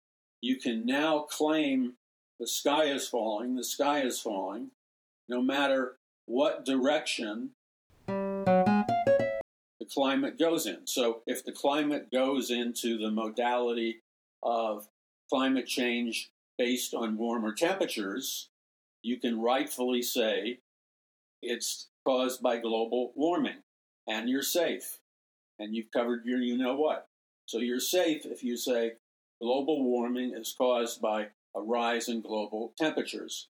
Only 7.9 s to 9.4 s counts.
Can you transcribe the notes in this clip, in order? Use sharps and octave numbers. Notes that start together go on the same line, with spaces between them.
G3
F#3
G#3
F5
C#5
E5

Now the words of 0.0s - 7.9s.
you can now claim the sky is falling, the sky is falling, no matter what direction